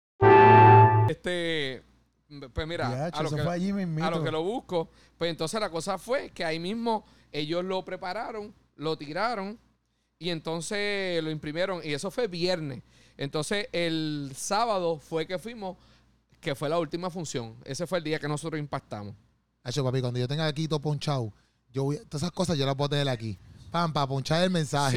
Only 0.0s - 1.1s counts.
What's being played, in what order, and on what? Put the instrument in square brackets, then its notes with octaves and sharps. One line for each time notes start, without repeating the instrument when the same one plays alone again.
[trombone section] B1 F#4 G4 [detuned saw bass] A2 [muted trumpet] A5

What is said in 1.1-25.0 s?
Este, pues mira, Yacho, a lo, eso que, fue allí mismito. a lo que lo busco, pues entonces la cosa fue que ahí mismo ellos lo prepararon, lo tiraron y entonces lo imprimieron y eso fue viernes. Entonces el sábado fue que fuimos, que fue la última función. Ese fue el día que nosotros impactamos. Hacho, papi, cuando yo tenga aquí todo ponchado, yo voy, todas esas cosas yo las puedo tener aquí. Pam, para ponchar el mensaje.